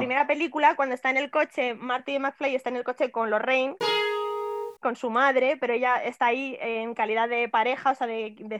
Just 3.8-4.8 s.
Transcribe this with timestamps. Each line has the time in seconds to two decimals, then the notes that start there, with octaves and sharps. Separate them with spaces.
3.81 G#4 A#4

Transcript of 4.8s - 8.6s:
con su madre, pero ella está ahí en calidad de pareja, o sea, de, de